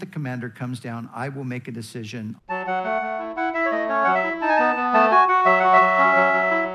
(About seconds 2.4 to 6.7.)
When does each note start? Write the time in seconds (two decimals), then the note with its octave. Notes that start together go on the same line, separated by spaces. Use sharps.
2.49 F#3 A5
2.67 F#3 F#5
2.84 A3 F#5
3.02 A3
3.19 E4
3.36 E4 F#5
3.54 E4 E5
3.65 C#5
3.71 A3 D#5
3.89 C#4 C#5
4.04 F#3 F#5
4.15 E5
4.24 E4
4.41 D#4 A5
4.49 G#5
4.57 B3 A5
4.76 B3
4.94 A3 A5
5.11 F#4 G#5
5.29 F#4 F#5
5.45 F#3 E5
5.60 F#4 F#5
5.73 E5
5.81 F#3
5.98 C#4
6.16 F#3
6.33 F#3
6.51 E4